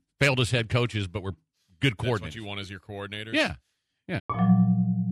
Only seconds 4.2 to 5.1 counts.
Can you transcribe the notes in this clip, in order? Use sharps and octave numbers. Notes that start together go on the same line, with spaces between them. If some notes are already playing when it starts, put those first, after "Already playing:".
A#2 F3 F#3